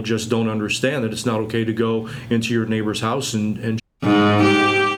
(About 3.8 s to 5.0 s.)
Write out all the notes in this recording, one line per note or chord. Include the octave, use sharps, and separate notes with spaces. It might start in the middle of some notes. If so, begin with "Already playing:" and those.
G#2
G4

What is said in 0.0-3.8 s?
just don't understand that it's not okay to go into your neighbor's house and, and